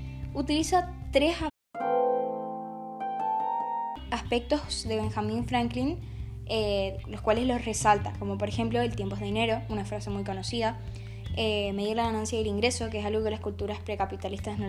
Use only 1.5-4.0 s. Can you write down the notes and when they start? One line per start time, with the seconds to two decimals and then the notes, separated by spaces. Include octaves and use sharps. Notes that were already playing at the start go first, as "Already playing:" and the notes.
1.74 F5
1.80 E3 A3 C4 G5
3.00 G5
3.19 A5
3.40 A#5
3.60 A#5